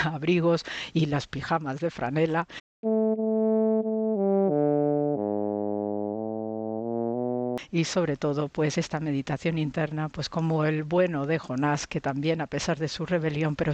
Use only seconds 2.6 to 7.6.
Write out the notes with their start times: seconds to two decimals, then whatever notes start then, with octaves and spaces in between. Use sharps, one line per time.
2.84 A3
3.17 A3
3.84 A3
4.16 G3
4.50 D3
5.16 G#2
6.15 A2
6.81 A#2
7.14 B2